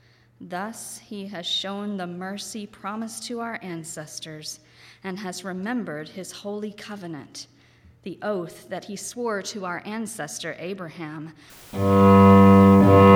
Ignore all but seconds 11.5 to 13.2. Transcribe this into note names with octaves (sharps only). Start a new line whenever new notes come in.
G2
G2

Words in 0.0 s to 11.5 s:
Thus he has shown the mercy promised to our ancestors and has remembered his holy covenant, the oath that he swore to our ancestor Abraham